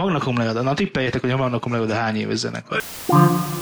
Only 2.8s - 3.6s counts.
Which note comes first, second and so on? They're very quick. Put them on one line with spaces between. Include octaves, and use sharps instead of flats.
F4 D3 F3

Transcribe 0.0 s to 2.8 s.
Magna Cum Laude. Na tippeljetek, hogy a Magna Cum Laude hány éves zenekar?